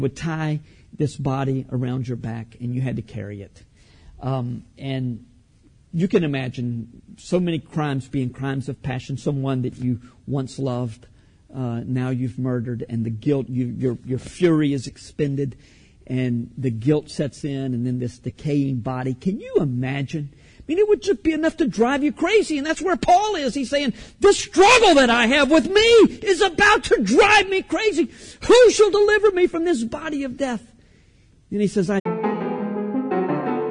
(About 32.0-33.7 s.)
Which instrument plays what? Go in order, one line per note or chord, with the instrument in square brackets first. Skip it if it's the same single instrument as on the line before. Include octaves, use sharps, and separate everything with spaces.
[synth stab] F3 [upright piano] A3 A4
[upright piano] G#3 G#4 [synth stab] B3
[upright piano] G3 G4 [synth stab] B3
[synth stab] G#3
G#4
C4
[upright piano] F#3 F#4 [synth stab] F4
[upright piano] D3 D4 [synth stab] F4
[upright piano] C4
[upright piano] B3 [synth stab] A4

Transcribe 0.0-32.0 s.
would tie this body around your back and you had to carry it. Um, and you can imagine so many crimes being crimes of passion. Someone that you once loved, uh, now you've murdered, and the guilt, you, your your fury is expended, and the guilt sets in, and then this decaying body. Can you imagine? Mean, it would just be enough to drive you crazy. And that's where Paul is. He's saying, the struggle that I have with me is about to drive me crazy. Who shall deliver me from this body of death? And he says, I